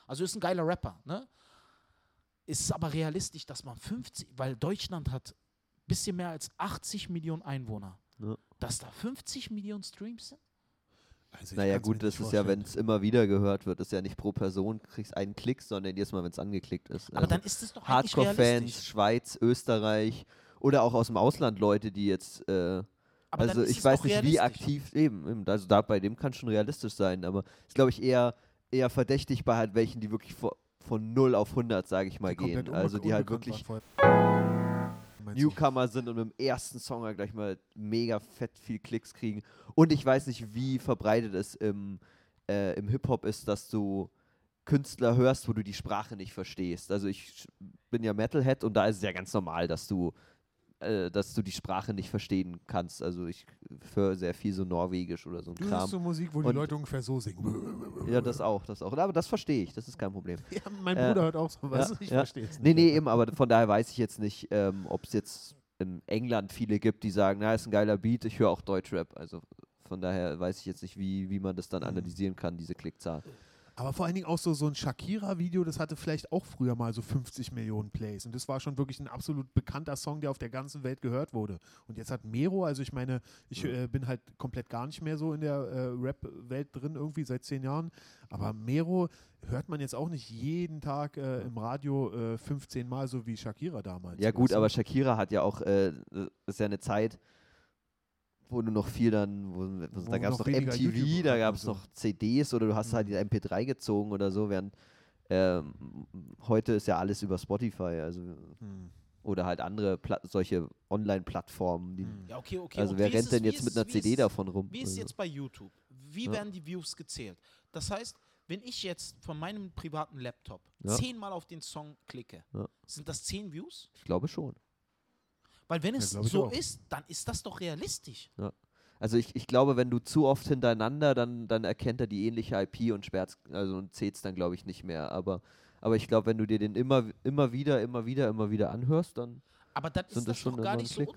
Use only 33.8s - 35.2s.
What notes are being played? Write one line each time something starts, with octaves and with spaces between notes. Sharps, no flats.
C#5
A2 F3 G#3 B3 G#4 B4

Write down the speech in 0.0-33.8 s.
Also ist ein geiler Rapper, ne? Ist aber realistisch, dass man 50, weil Deutschland hat ein bisschen mehr als 80 Millionen Einwohner. Ja. Dass da 50 Millionen Streams sind? Also Naja, gut, das ist ja, wenn es immer wieder gehört wird, ist ja nicht pro Person, kriegst einen Klick, sondern jedes Mal, wenn es angeklickt ist. Aber Also dann ist es doch eigentlich Hardcore-Fans. Schweiz, Österreich oder auch aus dem Ausland Leute, die jetzt, äh, also ich weiß nicht, wie aktiv, eben, eben, also da bei dem kann schon realistisch sein, aber ist, glaube ich, eher, eher verdächtig bei halt welchen, die wirklich vor, von 0 auf 100, sage ich mal, Die gehen. Also die halt wirklich?